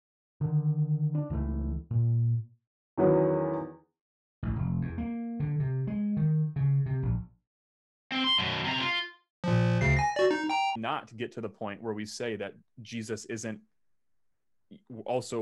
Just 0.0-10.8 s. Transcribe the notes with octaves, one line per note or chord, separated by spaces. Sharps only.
D3 D#3
D4
C#2 E3 F3 A3
A#2
E2 D#3 E3 F#3 B3 C#4
A1
F1
E2
A#3
D3
C3
G#3
D#3
C#3
C3
A#1
C4
C6
F#2 B2
C3 A#5
F4
A#2 F3
D2 C#3 C7
G#5 A#6
F#4 D5
D#4
G5 A#5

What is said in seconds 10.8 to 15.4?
not get to the point where we say that jesus isn't also